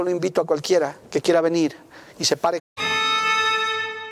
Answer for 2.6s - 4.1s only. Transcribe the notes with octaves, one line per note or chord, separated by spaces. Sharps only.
A4 D#6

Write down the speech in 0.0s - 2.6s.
lo invito a cualquiera que quiera venir y se pare